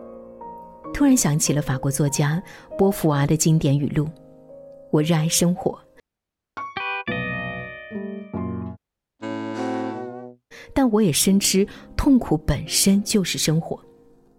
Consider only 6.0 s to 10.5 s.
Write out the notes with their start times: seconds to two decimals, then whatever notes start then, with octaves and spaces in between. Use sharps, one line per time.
6.57 C#6
6.77 G4 B4
7.08 F1 B1 B4 D5 D#5
7.91 G3 A3
8.34 F#2 A#2 C6
9.22 A2 C#4
9.56 C4 F#4
9.93 B2